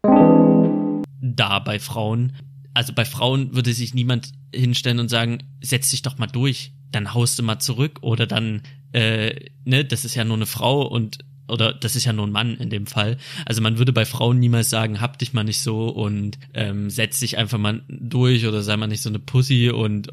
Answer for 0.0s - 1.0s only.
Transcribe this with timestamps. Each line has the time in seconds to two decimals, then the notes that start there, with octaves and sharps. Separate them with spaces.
0.04 G#3
0.08 C4
0.12 D4
0.16 G#4
0.20 E3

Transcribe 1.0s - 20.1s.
da bei Frauen. Also bei Frauen würde sich niemand hinstellen und sagen, setz dich doch mal durch, dann haust du mal zurück oder dann, äh, ne, das ist ja nur eine Frau und oder das ist ja nur ein Mann in dem Fall. Also man würde bei Frauen niemals sagen, hab dich mal nicht so und ähm, setz dich einfach mal durch oder sei mal nicht so eine Pussy und